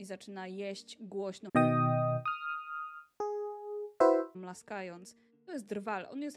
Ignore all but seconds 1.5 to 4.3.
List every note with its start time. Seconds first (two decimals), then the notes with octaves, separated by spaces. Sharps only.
1.55 B2 D#3 D#5 G5 D#6
2.25 D#6 F6
3.20 G#4
4.00 E4 F#4 B4 C5 E5